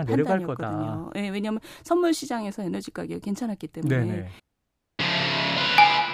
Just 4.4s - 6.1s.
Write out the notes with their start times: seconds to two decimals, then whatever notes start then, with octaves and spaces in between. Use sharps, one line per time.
5.00 C#3 F3
5.57 F4 B4
5.78 G#5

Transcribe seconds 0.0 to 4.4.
내려갈 거다. 네, 왜냐하면 선물 시장에서 에너지 가격이 괜찮았기 때문에. 네네.